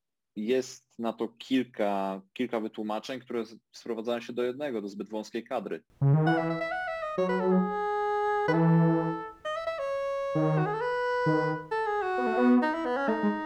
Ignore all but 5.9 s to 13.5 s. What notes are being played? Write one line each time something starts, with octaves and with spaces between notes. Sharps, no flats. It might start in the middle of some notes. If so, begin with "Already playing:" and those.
C#3
D#3
E3 F#5
E5
E5
E5
F#5
E5
D#5
F#3 C#5
B4
A4
G#4
D#3 B4
E3 A4
D#5
E5
E5
C#5
D#3
F#4
G#4
A4
B4
D#3
A4
G#4
F#4
B3
A3
B3
D#4
E4
B3
C#4
A3 D#4
G#3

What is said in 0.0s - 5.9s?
jest na to kilka, kilka wytłumaczeń, które sprowadzają się do jednego, do zbyt wąskiej kadry.